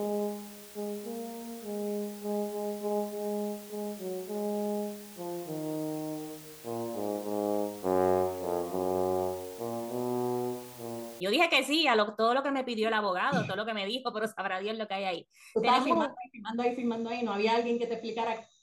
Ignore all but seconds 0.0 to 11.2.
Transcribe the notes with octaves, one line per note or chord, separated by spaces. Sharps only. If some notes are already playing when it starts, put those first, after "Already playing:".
Already playing: G#3
G#3
A#3
G#3
G#3
G#3
G#3
G#3
G#3
F#3
G#3
F3
D#3
A#2
G#2
G#2
F#2
F2
F#2
A#2
B2
A#2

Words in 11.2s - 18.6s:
yo dije que sí a lo, todo lo que me pidió el abogado, todo lo que me dijo, pero sabrá Dios lo que hay ahí. Estabas firmando ahí, firmando ahí, firmando ahí, no había alguien que te explicara